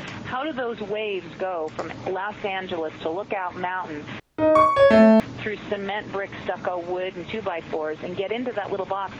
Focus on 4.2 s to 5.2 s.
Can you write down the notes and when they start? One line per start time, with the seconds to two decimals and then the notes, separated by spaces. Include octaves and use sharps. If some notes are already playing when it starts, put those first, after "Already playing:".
4.38 D#4
4.55 C#6
4.76 C#5
4.90 A3